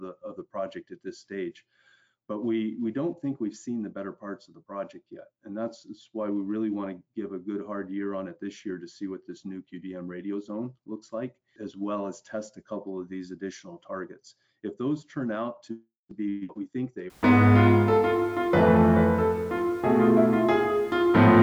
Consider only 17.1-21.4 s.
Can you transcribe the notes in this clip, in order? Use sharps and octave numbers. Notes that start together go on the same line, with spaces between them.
G#2 G#3 B3
F4
A4
F4
F4
F2 E3 A3 B4
A4
B4
A4
F4
B2 A3 G#4
F4
E4
F4
G#4
F4
A2 F3 B3 F4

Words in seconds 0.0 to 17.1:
the of the project at this stage. but we we don't think we've seen the better parts of the project yet and that's, that's why we really want to give a good hard year on it this year to see what this new QDM radio zone looks like as well as test a couple of these additional targets if those turn out to be what we think they